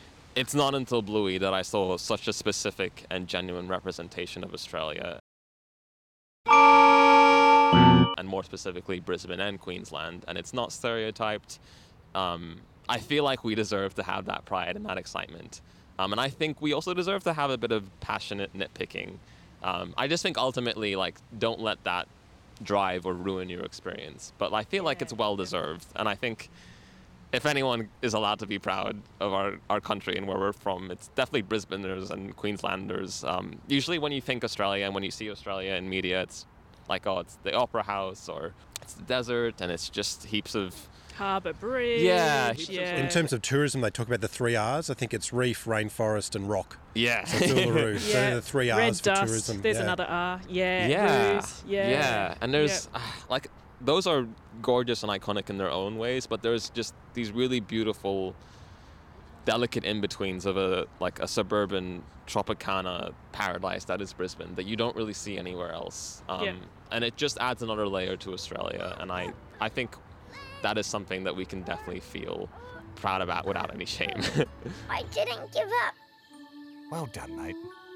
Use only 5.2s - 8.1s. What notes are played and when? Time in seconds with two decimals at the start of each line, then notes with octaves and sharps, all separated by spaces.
6.48 C#4 A#4 A5 A#5 D6 D7
7.73 F2 B2 F#7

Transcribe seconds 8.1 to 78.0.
and more specifically Brisbane and Queensland. And it's not stereotyped. Um, I feel like we deserve to have that pride and that excitement. Um, and I think we also deserve to have a bit of passionate nitpicking. Um, I just think ultimately, like, don't let that drive or ruin your experience. But I feel like it's well deserved. And I think if anyone is allowed to be proud of our, our country and where we're from, it's definitely Brisbaneers and Queenslanders. Um, usually, when you think Australia and when you see Australia in media, it's like, oh, it's the Opera House or it's the desert and it's just heaps of. Harbour Bridge. Yeah. yeah. In terms of tourism, they talk about the three R's. I think it's reef, rainforest, and rock. Yeah. So it's Uluru. So they're the three Red R's for dust. tourism. There's yeah. another R. Yeah. yeah. Ruse, yeah. Yeah. And there's Yeah. ah, like those are gorgeous and iconic in their own ways, but there's just these really beautiful delicate in-betweens of a like a suburban Tropicana paradise that is Brisbane that you don't really see anywhere else. Um, Yeah. And it just adds another layer to Australia, and I I think that is something that we can definitely feel proud about without any shame. I didn't give up. Well done, mate.